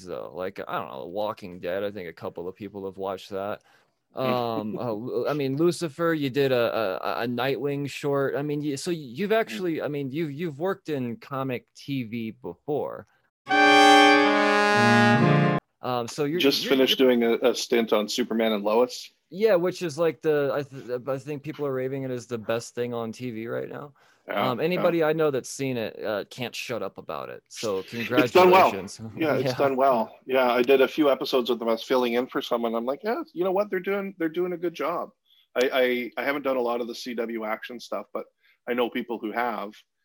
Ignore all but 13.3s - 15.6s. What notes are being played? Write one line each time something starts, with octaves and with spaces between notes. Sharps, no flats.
D4 G#4 C#5 G5
G#3
A#2
D3 F3 G#3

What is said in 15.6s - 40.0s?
Um, so you're just you're, finished you're, doing a, a, stint on Superman and Lois. Yeah, which is like the I, th- I think people are raving it as the best thing on TV right now. Yeah, um, anybody yeah. I know that's seen it uh, can't shut up about it. So congratulations. It's done well. Yeah, it's yeah. done well. Yeah, I did a few episodes with them. I was filling in for someone. I'm like, yeah, you know what? They're doing they're doing a good job. I, I, I haven't done a lot of the CW action stuff, but I know people who have,